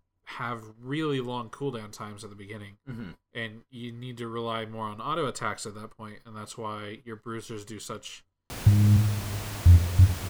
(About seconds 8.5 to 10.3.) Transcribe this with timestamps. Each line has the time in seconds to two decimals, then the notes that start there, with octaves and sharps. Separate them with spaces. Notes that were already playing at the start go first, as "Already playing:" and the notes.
8.66 G#2
9.66 F2
9.99 F#2